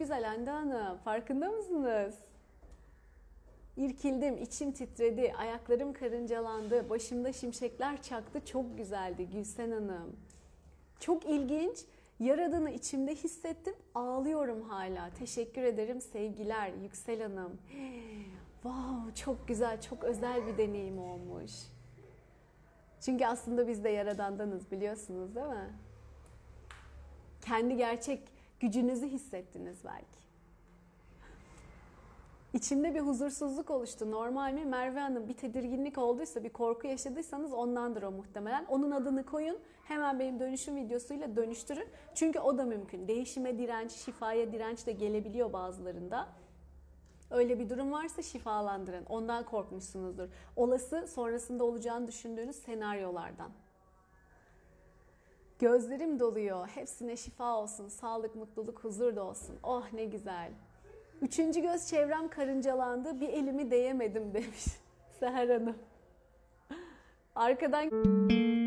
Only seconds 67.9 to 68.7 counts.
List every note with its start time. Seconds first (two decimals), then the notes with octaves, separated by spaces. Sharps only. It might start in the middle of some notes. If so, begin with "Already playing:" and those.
Already playing: A3 A4
68.04 G3
68.30 A#3